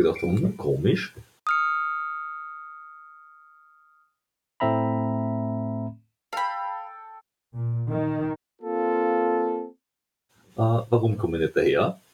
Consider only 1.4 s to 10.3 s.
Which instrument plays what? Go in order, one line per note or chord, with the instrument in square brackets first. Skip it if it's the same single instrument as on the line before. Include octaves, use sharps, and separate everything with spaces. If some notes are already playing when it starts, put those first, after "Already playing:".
[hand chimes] D#6 F6 C#7
[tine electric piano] A2 A3 C4 E5 A#5 B5
[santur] A4 G5 [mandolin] F5 B5
[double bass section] A#2
D#3
[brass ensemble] A#3 C4 F4 A4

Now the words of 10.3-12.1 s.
äh, warum komme ich nicht daher?